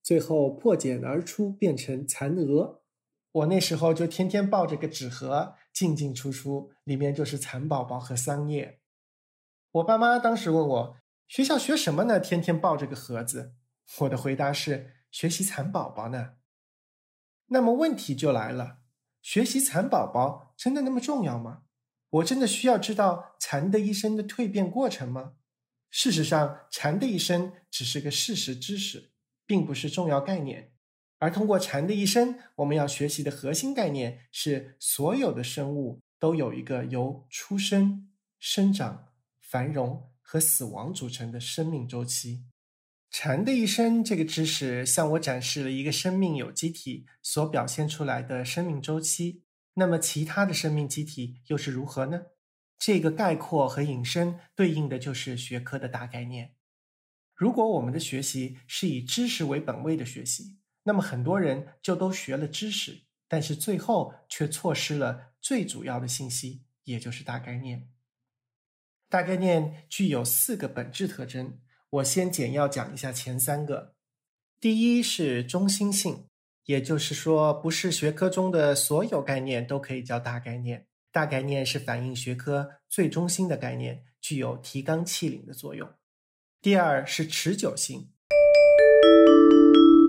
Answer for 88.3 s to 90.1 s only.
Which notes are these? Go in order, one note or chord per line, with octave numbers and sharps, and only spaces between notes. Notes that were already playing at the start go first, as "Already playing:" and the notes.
D5
D5
A4
E4
D4
D4
E4